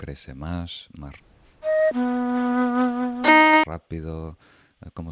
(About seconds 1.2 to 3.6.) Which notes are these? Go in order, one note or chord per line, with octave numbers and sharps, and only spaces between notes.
D#5
B3
D#4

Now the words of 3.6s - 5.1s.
rápido, como